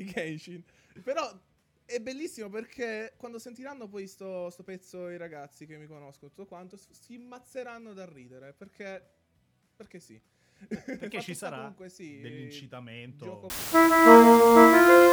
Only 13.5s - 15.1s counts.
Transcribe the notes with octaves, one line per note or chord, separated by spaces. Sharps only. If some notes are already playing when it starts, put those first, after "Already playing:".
E4
E4
A#3
A#3
A#3
E4
F4
C5